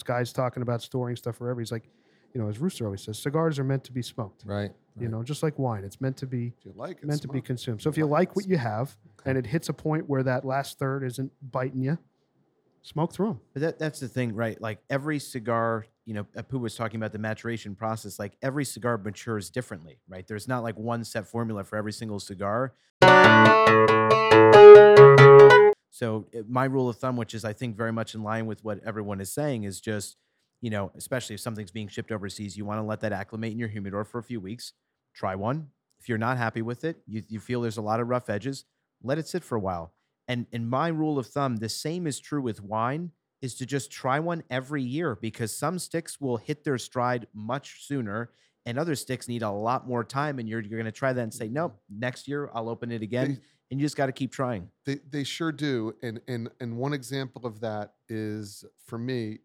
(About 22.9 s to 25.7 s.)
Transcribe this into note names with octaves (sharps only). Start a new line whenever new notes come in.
F#3
D4
A2
A3
A2
A2
A3
A2
G#3 G#4
G#3
C#3
C#3 A4
G#3
B4